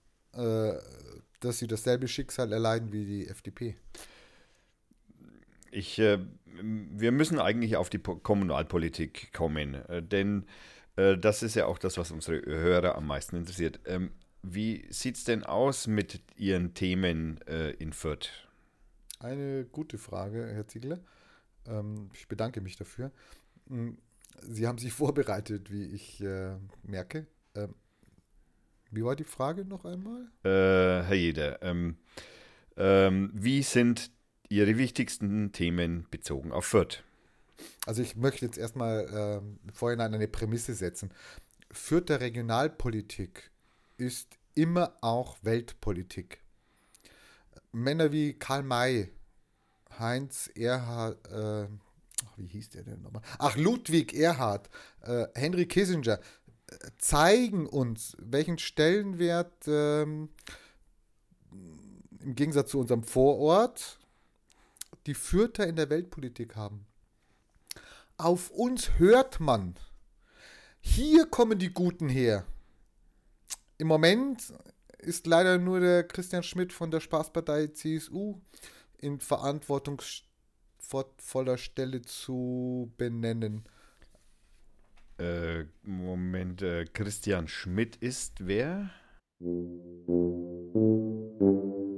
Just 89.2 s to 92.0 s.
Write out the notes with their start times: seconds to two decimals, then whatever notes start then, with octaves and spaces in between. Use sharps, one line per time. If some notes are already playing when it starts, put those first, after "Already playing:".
89.42 F2
90.08 F2
90.75 A2
91.41 G2